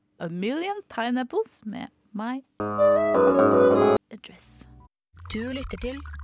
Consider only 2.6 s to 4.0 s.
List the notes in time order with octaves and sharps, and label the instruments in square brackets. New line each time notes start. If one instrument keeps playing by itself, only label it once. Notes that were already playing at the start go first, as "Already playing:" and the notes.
Already playing: [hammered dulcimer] G#2
[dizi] D5
E5
[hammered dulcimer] F#2 [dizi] B4
[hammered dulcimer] F#2
[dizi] C#5
[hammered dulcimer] G#2
[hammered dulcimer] F#2 [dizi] B4
[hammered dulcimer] G#2 [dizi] G#4 B4
[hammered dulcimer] A2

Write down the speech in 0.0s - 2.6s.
A Million Pineapples med My